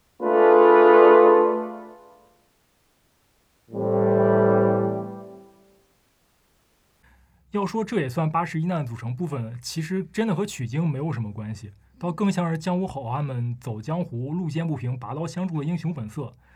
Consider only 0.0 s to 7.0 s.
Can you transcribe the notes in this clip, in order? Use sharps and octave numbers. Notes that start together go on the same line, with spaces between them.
A3 D4 F4 G#4 B4
A2 E3 G3 C4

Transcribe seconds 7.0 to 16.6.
要说这也算八十一难组成部分，其实真的和取经没有什么关系，倒更像是江湖好汉们走江湖、路见不平拔刀相助的英雄本色。